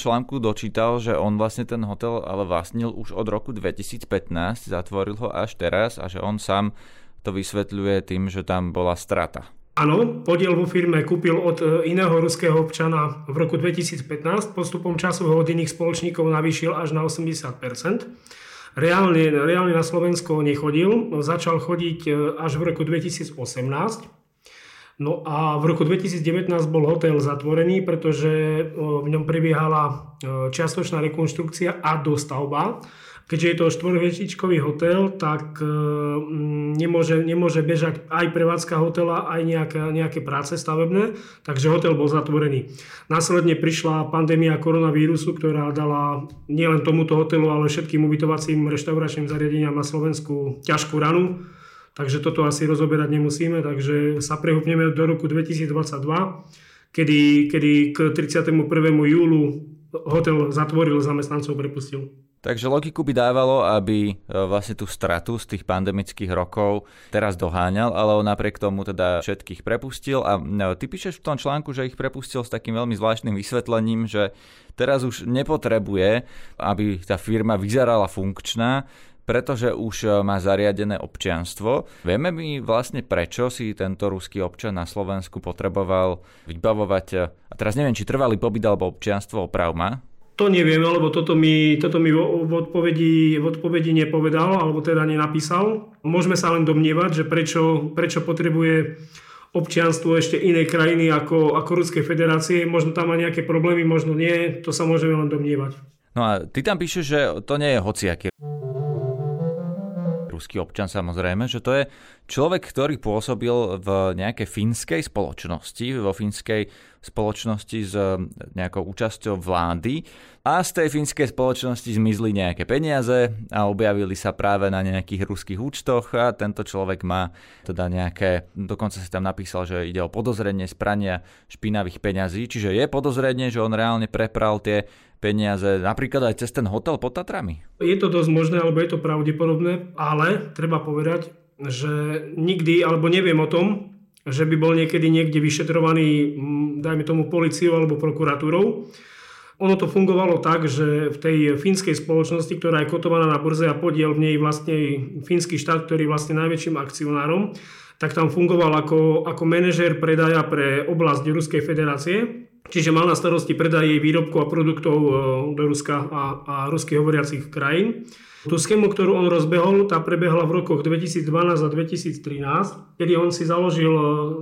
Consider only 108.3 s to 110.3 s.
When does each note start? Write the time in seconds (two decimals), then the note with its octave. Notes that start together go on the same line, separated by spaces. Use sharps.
108.41 D3
108.61 C3
108.73 C3
108.79 D3
108.94 A#2
108.98 C3
109.18 D3
109.37 E3
109.56 F3
109.75 G3
109.94 F3
110.06 E3